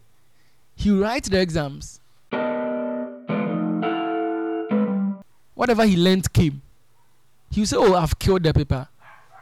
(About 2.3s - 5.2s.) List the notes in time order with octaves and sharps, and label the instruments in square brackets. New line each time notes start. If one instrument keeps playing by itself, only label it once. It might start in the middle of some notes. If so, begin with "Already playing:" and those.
[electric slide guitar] B3 G4 A#4 D5 D#5 A5
E3 G#3 A3 B3 F4 D5
F3 A3 D#4
E4 A4 F5 F#5
G#3 C4 B4
G3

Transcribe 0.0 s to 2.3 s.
He writes the exams,